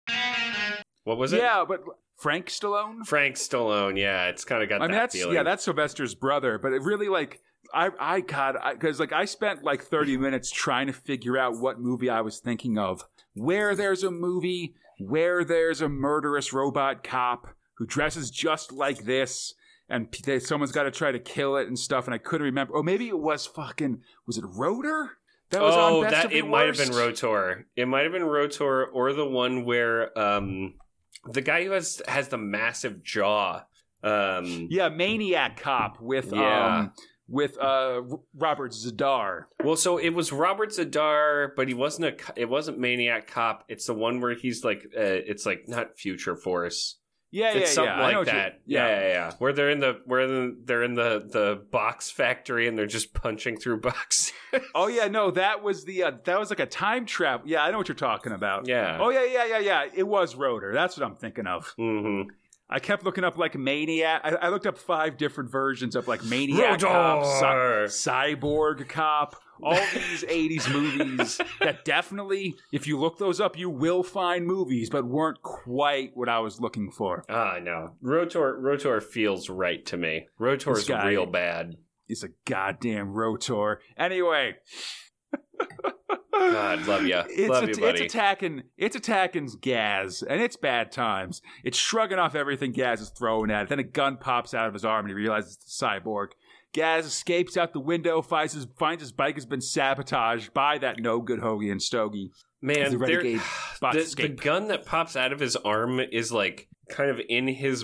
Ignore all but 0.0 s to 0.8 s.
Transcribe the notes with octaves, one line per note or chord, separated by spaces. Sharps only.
A#3
B3
A#3
G#3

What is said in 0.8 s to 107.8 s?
What was it? Yeah, but Frank Stallone? Frank Stallone. Yeah, it's kind of got I mean, that that's feeling. yeah, that's Sylvester's brother. But it really like I I God because like I spent like thirty minutes trying to figure out what movie I was thinking of. Where there's a movie where there's a murderous robot cop who dresses just like this, and they, someone's got to try to kill it and stuff. And I couldn't remember. Oh, maybe it was fucking. Was it Rotor? That was oh, on Best that it might have been Rotor. It might have been Rotor, or the one where um, the guy who has has the massive jaw. Um, Yeah, Maniac Cop with Yeah. um with uh Robert Z'Dar. Well, so it was Robert Z'Dar, but he wasn't a. It wasn't Maniac Cop. It's the one where he's like, uh, it's like not Future Force. Yeah, yeah, It's something yeah. I know like what you- that. Yeah. yeah, yeah, Where they're in the where the, they're in the the box factory and they're just punching through boxes. Oh yeah, no, that was the uh, that was like a time travel. Yeah, I know what you're talking about. yeah. Oh yeah, yeah, yeah, yeah. It was Rotor. That's what I'm thinking of. hmm I kept looking up like Maniac. I, I looked up five different versions of like Maniac Cop, Cy- Cyborg Cop, all these '80s movies that definitely, if you look those up, you will find movies, but weren't quite what I was looking for. Ah, no. Rotor Rotor feels right to me. Rotor's This guy- real bad. He's a goddamn Rotor. Anyway, God, love ya. it's, love you, buddy. it's attacking it's attacking Gaz, and it's bad times. It's shrugging off everything Gaz is throwing at it. Then a gun pops out of his arm, and he realizes it's a cyborg. Gaz escapes out the window, finds his finds his bike has been sabotaged by that no good Hoagie and Stogie. Man, the the, the gun that pops out of his arm is like kind of in his